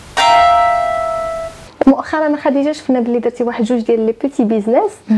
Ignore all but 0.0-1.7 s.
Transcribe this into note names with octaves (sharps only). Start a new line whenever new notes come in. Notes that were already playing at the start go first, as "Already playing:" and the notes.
E5 F5 G5 A#5